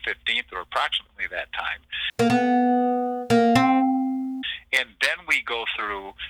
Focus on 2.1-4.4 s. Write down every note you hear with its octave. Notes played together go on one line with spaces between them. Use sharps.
A#3
B3
A#3
C4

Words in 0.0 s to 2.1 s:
15th or approximately that time.